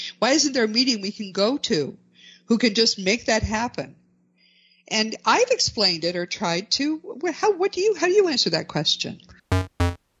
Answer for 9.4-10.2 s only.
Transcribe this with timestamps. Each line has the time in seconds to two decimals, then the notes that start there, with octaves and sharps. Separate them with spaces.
9.52 F#2
9.80 F2